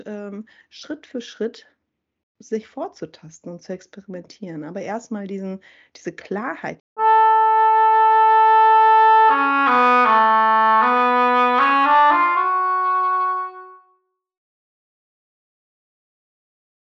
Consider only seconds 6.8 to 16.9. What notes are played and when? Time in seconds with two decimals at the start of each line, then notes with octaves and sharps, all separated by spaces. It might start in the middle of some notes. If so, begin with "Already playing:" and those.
6.99 A4
9.30 C#4
9.67 B3
10.06 A3
10.82 B3
11.60 C#4
11.85 D4
12.11 F4
12.36 F#4